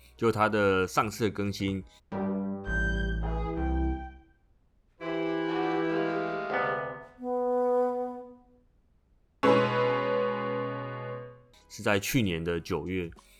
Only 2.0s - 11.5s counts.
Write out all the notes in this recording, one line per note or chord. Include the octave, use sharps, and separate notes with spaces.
G2 G3
A1 G6
E3 G#4
C2 G5
E3 E4 G4 C5
F3 D4 F#4
G#3 A3 F5
D2 C3 B3
B3
B2 G#3 C#4 B4 C#6 E6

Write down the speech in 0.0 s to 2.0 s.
就他的上次的更新